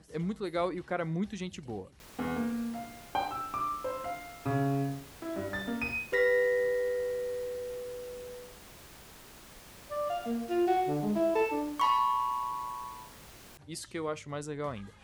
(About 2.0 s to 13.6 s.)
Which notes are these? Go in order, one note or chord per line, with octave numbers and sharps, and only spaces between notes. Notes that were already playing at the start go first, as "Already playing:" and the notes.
E2
A#3
F5
G5
E6
D6
C5
F5
C#3
E4
G2
A6
A#3
D#7
G4 B4 A#6 B6
D5
F5
A#3
F4
F#4
D3
G#3
E4
A4
D4
A5 B5 C#6